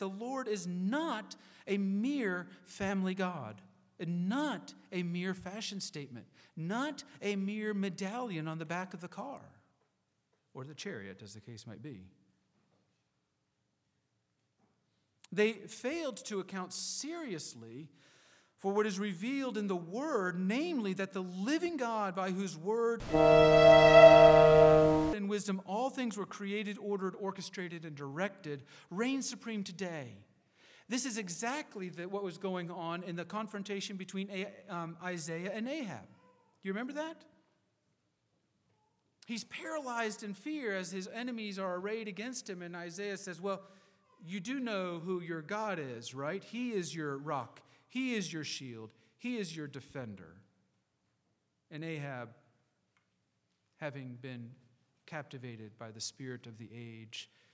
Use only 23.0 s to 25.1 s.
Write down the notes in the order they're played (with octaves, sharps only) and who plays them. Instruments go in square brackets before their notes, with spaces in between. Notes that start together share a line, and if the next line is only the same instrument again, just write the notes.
[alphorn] D#3 [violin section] E5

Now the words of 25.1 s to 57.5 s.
and wisdom all things were created, ordered, orchestrated, and directed, reigns supreme today. This is exactly the, what was going on in the confrontation between um, Isaiah and Ahab. Do you remember that? He's paralyzed in fear as his enemies are arrayed against him, and Isaiah says, Well, you do know who your God is, right? He is your rock, He is your shield, He is your defender. And Ahab, having been captivated by the spirit of the age,